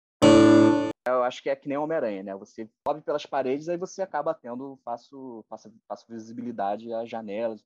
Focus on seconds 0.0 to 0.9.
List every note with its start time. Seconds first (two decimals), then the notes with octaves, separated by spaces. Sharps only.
0.22 A2 D4